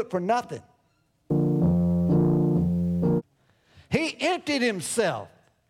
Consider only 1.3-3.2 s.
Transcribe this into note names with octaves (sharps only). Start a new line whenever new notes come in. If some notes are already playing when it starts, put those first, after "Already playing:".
Already playing: D3 F3 A#3
F2
D3 F3 A#3
F2
D3 F3 A#3